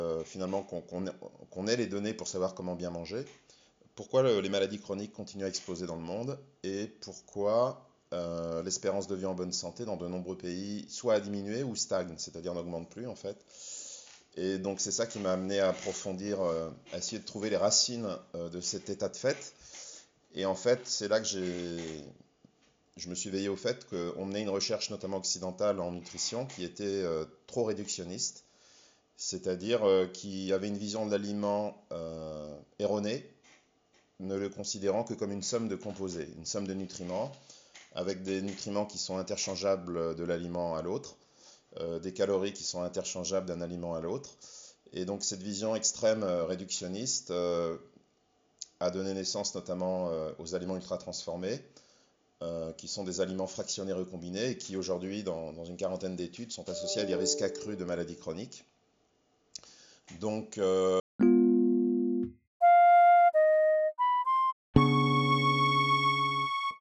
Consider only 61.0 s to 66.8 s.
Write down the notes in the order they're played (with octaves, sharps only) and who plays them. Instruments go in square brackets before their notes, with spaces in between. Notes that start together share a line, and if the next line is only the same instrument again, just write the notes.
[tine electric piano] G#3 B3 F4
[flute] F5
D#5
B5
C6
[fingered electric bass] C#3 B3 D4 [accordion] C#6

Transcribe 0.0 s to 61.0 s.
finalement qu'on qu qu ait les données pour savoir comment bien manger, pourquoi le, les maladies chroniques continuent à exploser dans le monde, et pourquoi euh, l'espérance de vie en bonne santé dans de nombreux pays soit a diminué ou stagne, c'est-à-dire n'augmente plus en fait. Et donc c'est ça qui m'a amené à approfondir, euh, à essayer de trouver les racines euh, de cet état de fait. Et en fait, c'est là que j'ai, je me suis veillé au fait qu'on menait une recherche notamment occidentale en nutrition qui était trop réductionniste, c'est-à-dire qui avait une vision de l'aliment erronée, ne le considérant que comme une somme de composés, une somme de nutriments avec des nutriments qui sont interchangeables de l'aliment à l'autre, euh, des calories qui sont interchangeables d'un aliment à l'autre. Et donc cette vision extrême euh, réductionniste euh, a donné naissance notamment aux aliments ultra transformés, qui sont des aliments fractionnés recombinés et qui aujourd'hui, dans, dans, une quarantaine d'études, sont associés à des risques accrus de maladies chroniques. Donc,